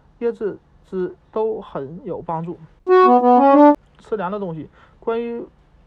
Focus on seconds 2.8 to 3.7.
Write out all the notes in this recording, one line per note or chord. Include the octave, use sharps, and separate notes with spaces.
F#4
B3
B3
C#4
D4